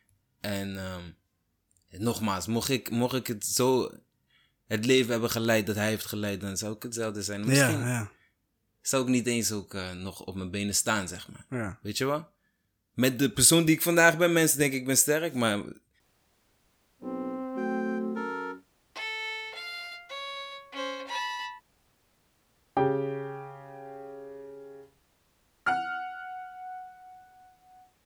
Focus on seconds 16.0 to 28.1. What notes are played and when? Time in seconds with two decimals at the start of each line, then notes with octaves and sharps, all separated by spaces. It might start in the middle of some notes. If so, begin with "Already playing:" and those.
17.02 B1 C4
17.57 F#3 A3 G5
18.16 F#2 A4 A#4
18.95 A4
19.54 F5
20.09 C#5
20.72 C#4 C5
21.07 A5 B5
22.77 C#3 G4 G5
25.66 F#5 F6